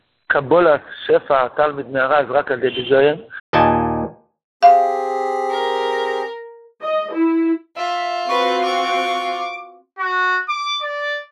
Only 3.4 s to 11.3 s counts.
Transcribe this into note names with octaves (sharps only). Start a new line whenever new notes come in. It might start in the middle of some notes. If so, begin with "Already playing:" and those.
D#2 A#2 D#5 G#5 A5
C4 G4 G#4 F5
A#4
D#5
E4
F4 E5
C4 F#4 B4 C#6
C#6 D6
F#4
D6
D5